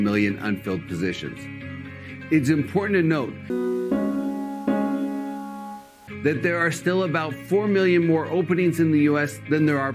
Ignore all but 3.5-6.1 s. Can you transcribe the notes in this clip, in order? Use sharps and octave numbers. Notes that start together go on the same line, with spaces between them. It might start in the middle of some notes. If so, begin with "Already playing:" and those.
Already playing: F#3 B3
G#3 C#4
G#3 C#4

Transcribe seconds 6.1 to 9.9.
that there are still about 4 million more openings in the US than there are